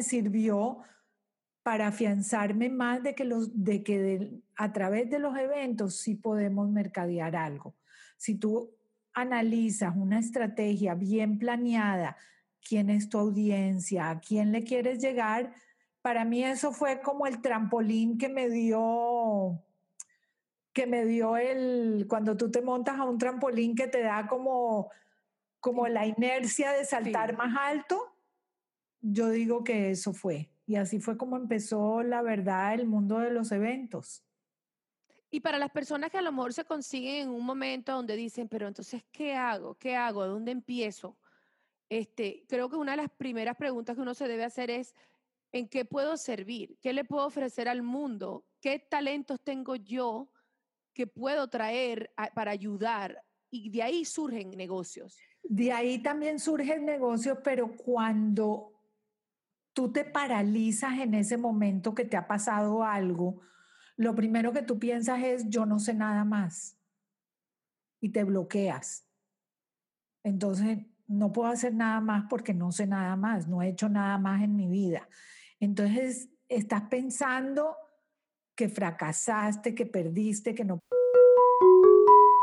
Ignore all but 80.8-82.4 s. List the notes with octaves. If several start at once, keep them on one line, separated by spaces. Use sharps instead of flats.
B4
B4
B5
F#4
G#4
B5